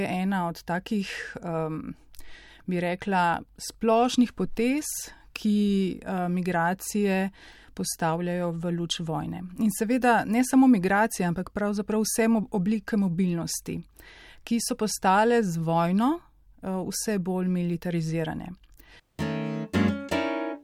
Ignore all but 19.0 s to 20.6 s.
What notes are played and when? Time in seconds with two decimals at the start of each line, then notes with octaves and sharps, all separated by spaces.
19.19 D#3 A3 C#4
19.73 G2 F#3 G#3 A#3 C#4 D4
19.88 C#4
20.11 C#4 D#4 E4 A#4 C#5 D5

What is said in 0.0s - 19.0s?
je ena od takih, um, bi rekla, splošnih potez, ki uh, migracije postavljajo v luč vojne. In seveda ne samo migracije, ampak pravzaprav vse oblike mobilnosti, ki so postale z vojno vse bolj militarizirane.